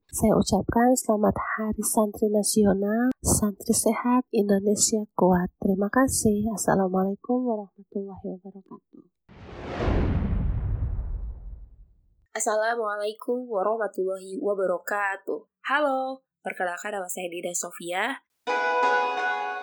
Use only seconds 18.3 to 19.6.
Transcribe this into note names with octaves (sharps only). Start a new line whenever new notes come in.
E4 G#4 B4 F#5
G#4 C#5 F#5
G#4 C#5 F#5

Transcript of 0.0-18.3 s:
Saya ucapkan selamat Hari Santri Nasional, Santri Sehat, Indonesia Kuat. Terima kasih. Assalamualaikum warahmatullahi wabarakatuh. Assalamualaikum warahmatullahi wabarakatuh. Halo, perkenalkan nama saya Dida Sofia.